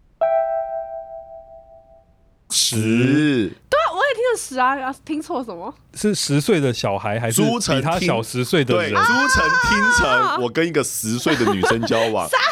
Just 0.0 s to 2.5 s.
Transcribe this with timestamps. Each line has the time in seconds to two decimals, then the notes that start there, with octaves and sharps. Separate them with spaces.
0.21 E5 G5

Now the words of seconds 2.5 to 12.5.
十，对啊，我也听了十啊，听错什么？是十岁的小孩还是比他小十岁的人？朱晨听成我跟一个十岁的女生交往，